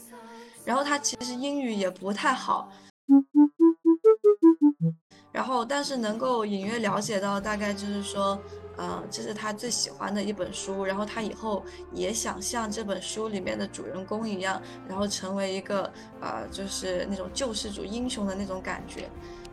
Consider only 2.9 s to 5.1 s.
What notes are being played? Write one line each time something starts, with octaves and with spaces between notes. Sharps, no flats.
C#4
D4
E4
E4
A4
G#4
E4
D4
E3